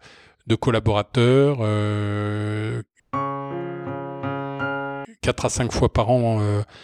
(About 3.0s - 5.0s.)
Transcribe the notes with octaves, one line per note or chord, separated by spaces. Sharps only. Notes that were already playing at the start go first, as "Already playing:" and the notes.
C#3 C#6
F3
C#3
C#3
C#3 F6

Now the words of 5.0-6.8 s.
4 à 5 fois par an, euh,